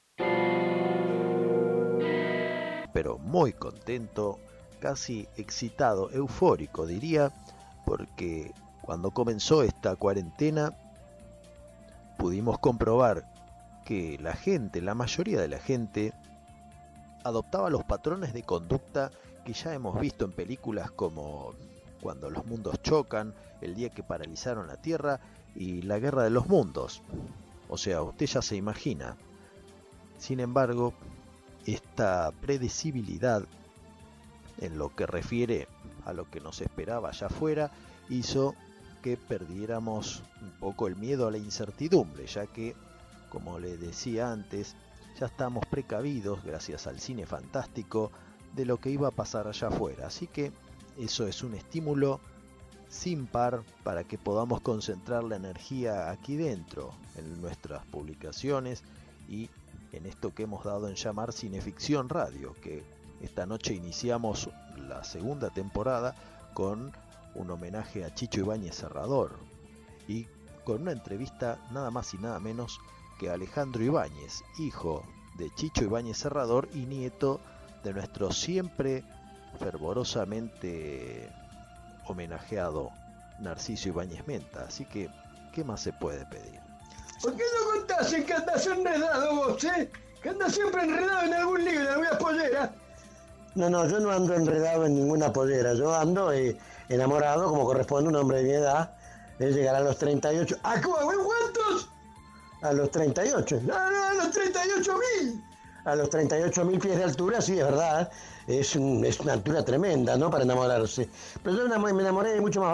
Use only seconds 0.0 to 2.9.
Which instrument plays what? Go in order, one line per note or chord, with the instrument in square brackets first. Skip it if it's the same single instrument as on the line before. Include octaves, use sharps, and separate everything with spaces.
[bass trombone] B2 [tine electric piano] F3 G3 C7 [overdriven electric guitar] F4 F#4
[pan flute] A#4
[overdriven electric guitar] D#4 E4